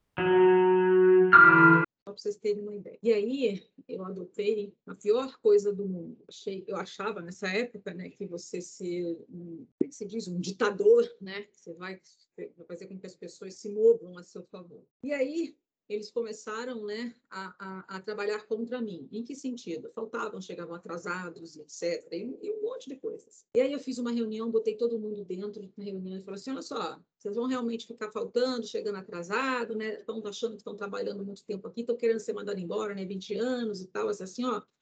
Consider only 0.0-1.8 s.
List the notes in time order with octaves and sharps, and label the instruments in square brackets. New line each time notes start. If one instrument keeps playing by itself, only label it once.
[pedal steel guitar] F#3
D3 E3 B5 D6 F6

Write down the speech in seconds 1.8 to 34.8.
Só para vocês terem uma ideia. E aí eu adotei a pior coisa do mundo. Achei, eu achava nessa época, né, que você ser um, como é que se diz, um ditador, né, você vai, vai fazer com que as pessoas se movam a seu favor. E aí eles começaram né, a, a, a, trabalhar contra mim. Em que sentido? Faltavam, chegavam atrasados, etc. E, e, um monte de coisas. E aí eu fiz uma reunião, botei todo mundo dentro da reunião e falei assim, olha só, vocês vão realmente ficar faltando, chegando atrasado, né? Estão achando que estão trabalhando muito tempo aqui, estão querendo ser mandados embora, né? 20 anos e tal, assim, ó.